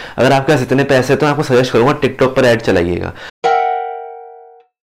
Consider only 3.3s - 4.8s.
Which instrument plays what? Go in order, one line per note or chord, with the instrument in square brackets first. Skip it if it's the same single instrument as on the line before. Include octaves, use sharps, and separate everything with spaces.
[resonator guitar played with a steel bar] A#4 E5 F#5 G5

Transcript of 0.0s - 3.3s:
अगर आपके पास इतने पैसे तो आपको सजेस्ट करूँगा टिकटॉक पर ऐड चलाइएगा।